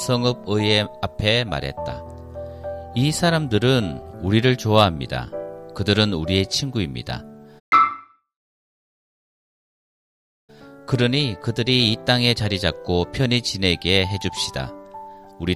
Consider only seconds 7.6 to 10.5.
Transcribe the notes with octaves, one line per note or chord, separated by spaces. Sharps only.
D6 E6 C7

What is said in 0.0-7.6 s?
성읍 의회 앞에 말했다. 이 사람들은 우리를 좋아합니다. 그들은 우리의 친구입니다.